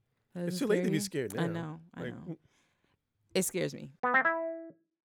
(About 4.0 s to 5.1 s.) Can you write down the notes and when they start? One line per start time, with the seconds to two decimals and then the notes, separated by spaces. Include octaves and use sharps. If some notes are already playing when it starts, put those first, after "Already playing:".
4.03 B3
4.14 C4
4.25 E4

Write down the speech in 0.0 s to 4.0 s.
That It's too late to be scared now. I know. I Like, know. It scares me.